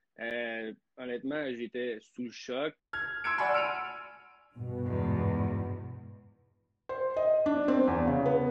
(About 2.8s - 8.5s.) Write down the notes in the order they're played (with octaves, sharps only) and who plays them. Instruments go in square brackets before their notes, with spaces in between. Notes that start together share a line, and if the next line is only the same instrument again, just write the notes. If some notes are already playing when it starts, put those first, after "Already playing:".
[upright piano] F6 G#6
C6 E6 G#6 D7
D5 F#5 G#5 B5 C6
E6 F6 D7 D#7 F7
[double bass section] G2 B2
[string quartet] E2 G#2
[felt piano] C5
D#5
D4
C4
E2
C#3
B3